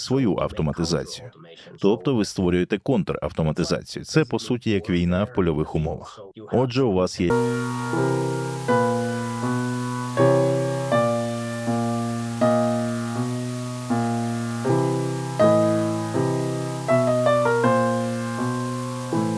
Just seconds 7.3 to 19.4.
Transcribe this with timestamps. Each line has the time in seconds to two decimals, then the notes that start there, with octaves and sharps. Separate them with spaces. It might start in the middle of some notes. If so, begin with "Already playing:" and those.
Already playing: B2 A#4
7.93 C3 E3
8.68 A#2 B4
9.43 B2
10.17 C3 E3 C#5
10.92 A#2 D5
11.67 A#2
12.41 A#2 D#5
13.15 B2
13.90 A#2
14.65 C3 E3
15.39 A2 E3 D#5
16.14 C3 E3
16.88 B2 E5
17.07 D#5
17.26 D5
17.45 A#4
17.64 A#2 C5
18.38 B2
19.12 A2 E3